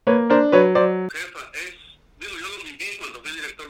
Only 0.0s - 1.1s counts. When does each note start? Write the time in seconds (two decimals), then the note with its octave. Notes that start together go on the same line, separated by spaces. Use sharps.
0.07 A#3 B4 C#5
0.30 D4 A#4 C5
0.52 F#3 B4 C#5
0.75 F#3 C5 D5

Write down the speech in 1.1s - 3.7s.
jefa. Es, digo, yo lo viví cuando fui director